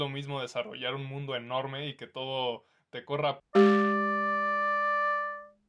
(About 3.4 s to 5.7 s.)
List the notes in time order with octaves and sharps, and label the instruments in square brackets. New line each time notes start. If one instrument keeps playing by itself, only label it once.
[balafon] G#3 G4 [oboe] D5